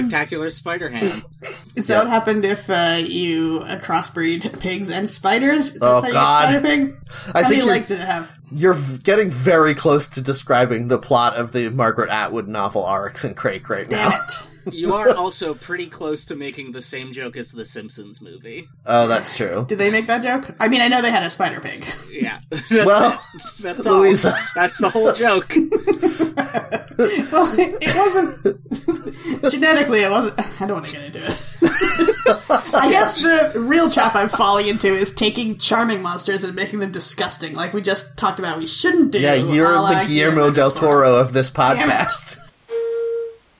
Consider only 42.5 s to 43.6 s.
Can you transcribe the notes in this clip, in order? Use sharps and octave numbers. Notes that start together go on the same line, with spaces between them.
A#4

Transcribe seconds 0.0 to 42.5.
spectacular spider ham. Is that what happened if uh, you uh, crossbreed pigs and spiders? That's Oh, how you God. get spider pig? I How think many you're- legs did it have? You're getting very close to describing the plot of the Margaret Atwood novel Oryx and Crake right Damn now. it. You are also pretty close to making the same joke as the Simpsons movie. Oh, that's true. Did they make that joke? I mean, I know they had a spider pig. Yeah. That's Well, it. That's all. Louisa. That's the whole joke. Well, it wasn't genetically. It wasn't. I don't want to get into it. I guess the real trap I'm falling into is taking charming monsters and making them disgusting, like we just talked about. We shouldn't do. Yeah, you're a la the Guillermo del Toro of this podcast.